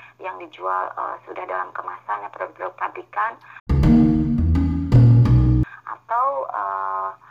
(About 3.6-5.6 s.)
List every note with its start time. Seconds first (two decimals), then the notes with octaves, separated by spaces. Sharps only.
3.69 C#2
3.83 D#3 A#3
4.38 E2
4.55 C#4
4.92 A#2 C#4
5.25 B1